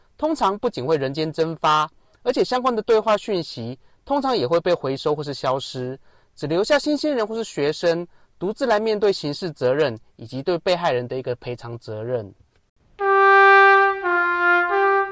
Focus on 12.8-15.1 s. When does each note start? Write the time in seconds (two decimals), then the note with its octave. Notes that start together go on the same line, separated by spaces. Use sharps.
13.01 G4
14.04 F4
14.71 G4